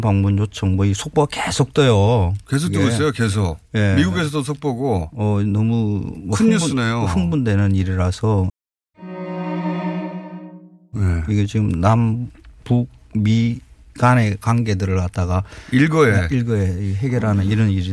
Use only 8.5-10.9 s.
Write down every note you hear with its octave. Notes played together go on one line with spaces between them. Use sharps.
F3 F#3 D#4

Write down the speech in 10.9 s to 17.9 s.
예. 이게 지금 남북 미 간의 관계들을 갖다가 일거에. 일거에 해결하는 이런 일이